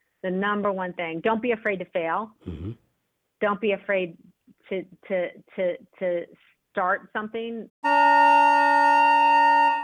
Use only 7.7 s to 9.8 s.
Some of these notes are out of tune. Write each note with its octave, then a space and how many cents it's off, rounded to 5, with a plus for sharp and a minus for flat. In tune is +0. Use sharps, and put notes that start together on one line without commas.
D4 -45 A#5 -20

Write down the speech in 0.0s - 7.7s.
the number one thing. Don't be afraid to fail. Mm-hmm. Don't be afraid to to to to start something.